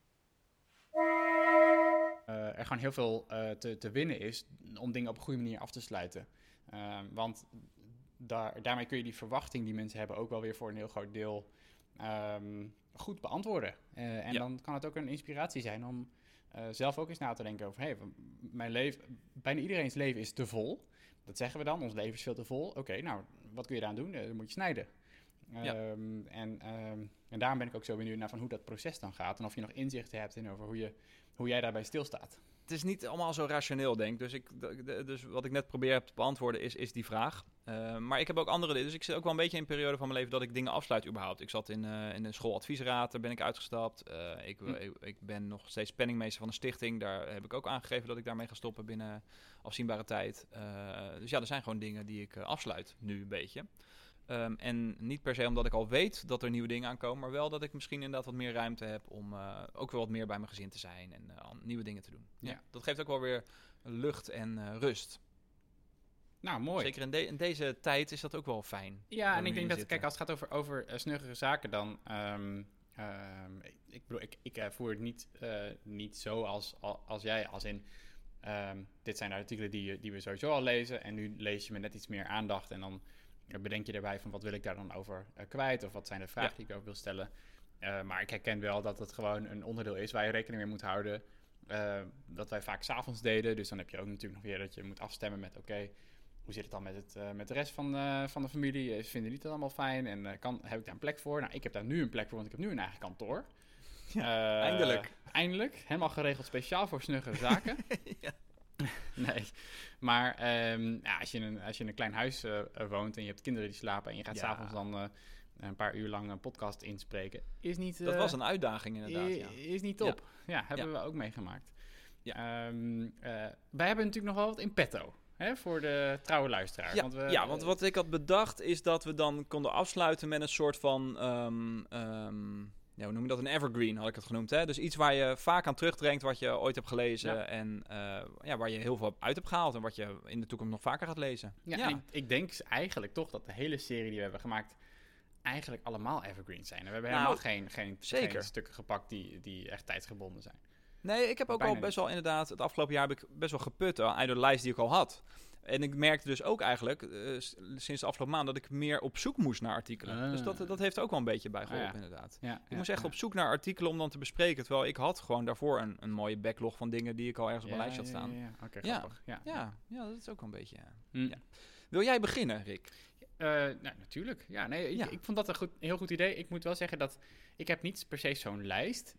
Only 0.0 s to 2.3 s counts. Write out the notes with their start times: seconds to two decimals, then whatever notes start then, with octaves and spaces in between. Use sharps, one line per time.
0.95 E4 D#5 F5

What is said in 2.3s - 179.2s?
er gewoon heel veel te, te winnen is om dingen op een goede manier af te sluiten. Want daar, daarmee kun je die verwachting die mensen hebben ook wel weer voor een heel groot deel ehm, goed beantwoorden. Eh, en Ja. dan kan het ook een inspiratie zijn om eh, zelf ook eens na te denken over... Hey, mijn leven, bijna iedereen's leven is te vol. Dat zeggen we dan, ons leven is veel te vol. Oké, nou, wat kun je eraan doen? Eh, dan moet je snijden. Ja. Ehm, en, ehm, en daarom ben ik ook zo benieuwd naar van hoe dat proces dan gaat. En of je nog inzichten hebt in over hoe, je, hoe jij daarbij stilstaat. Het is niet allemaal zo rationeel, denk ik. Dus, ik, dus wat ik net probeer te beantwoorden is, is die vraag. Eh, maar ik heb ook andere dingen. Dus ik zit ook wel een beetje in een periode van mijn leven dat ik dingen afsluit überhaupt. Ik zat in, eh, in een schooladviesraad, daar ben ik uitgestapt. Eh, ik, Hm. ik, ik ben nog steeds penningmeester van een stichting. Daar heb ik ook aangegeven dat ik daarmee ga stoppen binnen afzienbare tijd. Dus ja, er zijn gewoon dingen die ik afsluit nu een beetje. Ehm, en niet per se omdat ik al weet dat er nieuwe dingen aankomen, maar wel dat ik misschien inderdaad wat meer ruimte heb om eh, ook wel wat meer bij mijn gezin te zijn en eh, nieuwe dingen te doen. Ja. Ja. dat geeft ook wel weer lucht en eh, rust. Nou, mooi. Zeker in, de- in deze tijd is dat ook wel fijn. Ja, en ik denk dat, kijk, als het gaat over, over snuggere zaken, dan. ehm, ehm, ik, bedoel, ik, ik voer het niet, niet zo als, al- als jij, als in. dit zijn de artikelen die, die we sowieso al lezen. En nu lees je met net iets meer aandacht. En dan bedenk je erbij van wat wil ik daar dan over eh, kwijt? Of wat zijn de vragen Ja. die ik over wil stellen? Eh, maar ik herken wel dat het gewoon een onderdeel is waar je rekening mee moet houden. Eh, dat wij vaak s'avonds deden. Dus dan heb je ook natuurlijk nog weer dat je moet afstemmen met: oké, hoe zit het dan met, het, met de rest van, de- van de familie? Vinden die het allemaal fijn? En kan, heb ik daar een plek voor? Nou, ik heb daar nu een plek voor, want ik heb nu een eigen kantoor. Eindelijk. Eindelijk. Helemaal geregeld speciaal voor snuggere zaken. Ja. Nee, maar ehm, ja, als, je in een, als je in een klein huis eh, eh, woont en je hebt kinderen die slapen en je gaat Ja. s'avonds dan eh, een paar uur lang een podcast inspreken, is niet... Dat was een uitdaging inderdaad. Ja. Is niet top. Ja, hebben Ja. we ook meegemaakt. Ehm, eh, wij hebben natuurlijk nog wel wat in petto. Hè, voor de trouwe luisteraar. Ja, want we, ja, want wat ik had bedacht is dat we dan konden afsluiten met een soort van. ehm, ehm, ja, hoe noem je dat? Een evergreen had ik het genoemd. Hè? Dus iets waar je vaak aan terugdenkt wat je ooit hebt gelezen. Ja. En eh, ja, waar je heel veel uit hebt gehaald. En wat je in de toekomst nog vaker gaat lezen. Ja, Ik, ik denk eigenlijk toch dat de hele serie die we hebben gemaakt eigenlijk allemaal evergreens zijn. En we hebben Nou, helemaal geen, geen, zeker. geen stukken gepakt die, die echt tijdsgebonden zijn. Nee, ik heb ook Bijna al best wel inderdaad, het afgelopen jaar heb ik best wel geput uit de lijst die ik al had. En ik merkte dus ook eigenlijk, eh, sinds de afgelopen maand, dat ik meer op zoek moest naar artikelen. Ah. Dus dat, dat heeft ook wel een beetje bij geholpen, Ah, ja. inderdaad. Ja, Ik moest echt op zoek naar artikelen om dan te bespreken. Terwijl ik had gewoon daarvoor een, een mooie backlog van dingen die ik al ergens op mijn lijst had staan. Ja, grappig. Ja. Ja, ja, dat is ook wel een beetje... ja. Ja. Wil jij beginnen, Rick? Eh, nou, natuurlijk. Ja, nee, ik, Ja. ik vond dat een, goed, een heel goed idee. Ik moet wel zeggen dat ik heb niet per se zo'n lijst.